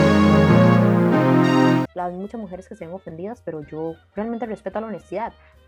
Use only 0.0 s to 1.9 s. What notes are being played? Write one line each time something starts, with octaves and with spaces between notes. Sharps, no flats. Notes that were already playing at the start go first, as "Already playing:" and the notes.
Already playing: F2 D#3 G#3 C#5
A#2 F3 G#3
C3 F3 C4 D#4
A#5